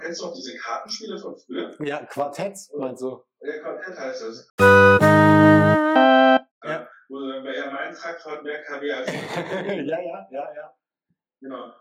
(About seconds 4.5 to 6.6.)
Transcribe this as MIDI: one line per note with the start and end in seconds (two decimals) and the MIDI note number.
4.60 4.97 43
4.60 4.99 71
4.60 4.97 87
5.01 5.74 44
5.01 5.74 51
5.01 6.02 63
5.96 6.37 60
5.96 6.37 76
5.96 6.37 79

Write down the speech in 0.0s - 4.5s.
Kennst du auch diese Kartenspiele von früher? Ja, Quartett, meinst du? Ja, Quartett heißt das.